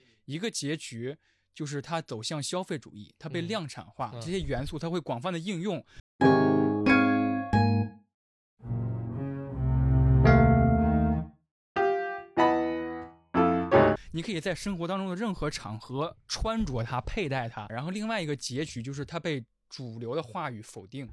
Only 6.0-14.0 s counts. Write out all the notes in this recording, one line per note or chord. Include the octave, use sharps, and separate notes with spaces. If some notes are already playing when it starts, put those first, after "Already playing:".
G#2 C3 D#3 G4 C#5 G#5
C4 C#5 F5 G#6 C#7 D#7
G#2 A#3 G#5
F#1 A#2
C#3
C2 A2 C3
D#2 A3 F5
D#3
F4 G4
E2 E3 D#5 F#5 A5 B5
F2 E4 F4 A4
D2 G#2 A3 D#4 G4 C#5